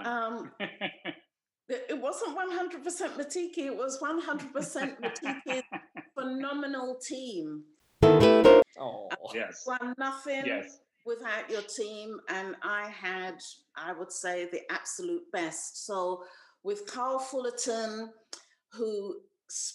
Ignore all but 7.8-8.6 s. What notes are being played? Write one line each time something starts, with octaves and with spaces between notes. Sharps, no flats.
D3 D#3 B3 E4 A4
A3 E4 G4 G#4 B4
D4 D#4 F4 A#4 C5 C#5